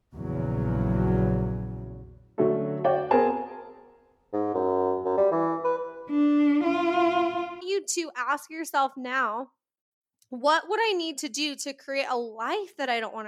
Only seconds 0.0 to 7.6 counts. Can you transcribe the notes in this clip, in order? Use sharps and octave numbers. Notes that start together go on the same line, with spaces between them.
A#1 E2 C#3 F#3
D3 F#3 A3 C#4 F#4 A4
F#4 D5 G5
B3 C4 G#4 A#4 G#5 A5
G#2
F#2
F#2
G3
E3
B4
D4
F4